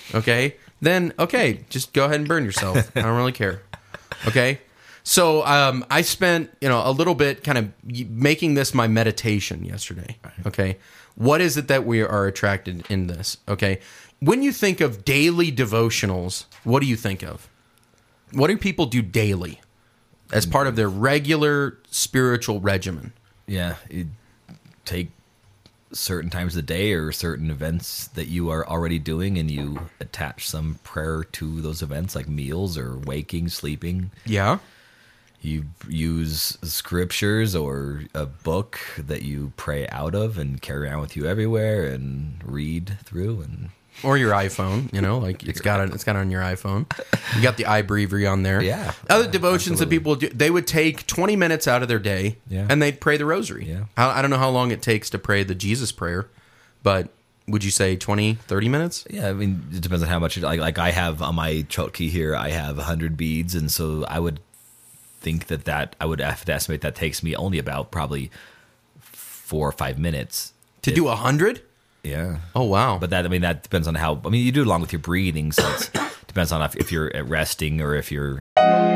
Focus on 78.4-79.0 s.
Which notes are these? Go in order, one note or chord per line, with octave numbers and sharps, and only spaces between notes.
F3 G#3 C#4 F4 C5 D#5 F#5